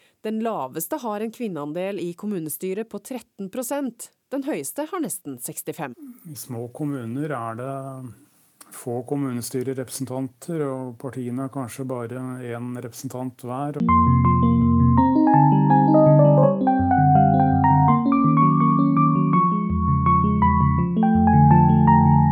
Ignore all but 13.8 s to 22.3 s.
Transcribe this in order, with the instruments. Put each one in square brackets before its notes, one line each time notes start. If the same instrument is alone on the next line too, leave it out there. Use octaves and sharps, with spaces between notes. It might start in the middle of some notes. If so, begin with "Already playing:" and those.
Already playing: [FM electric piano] F3 A#3
F2 C6
C3
F3 C6
A#3
F2
C3
C4 A#5
D#4
G#5
D3 A5
G3
C4 G#5
D#4
D#5
D3
D5
G3
C5
G3 C#5
C4
G5
F#2
F#5
D3
G3 F5
C4
G5
F#2
A#5
D3
A#3 C6
C#4
D6
D#3
C#6
F#3
A#3 C#6
C#4
D#3 D6
F#3
F3 C#6
G#3
E2
C#3
F3 C#6
G#3
E2 B5
C#3
F3
A3
G5
F2
G#5
D3
F3 A5
A3
F2 A#5
D3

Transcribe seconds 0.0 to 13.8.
Den laveste har en kvinneandel i kommunestyret på 13% Den høyeste har nesten 65 I små kommuner er det få kommunestyrerepresentanter, og partiene har kanskje bare én representant hver.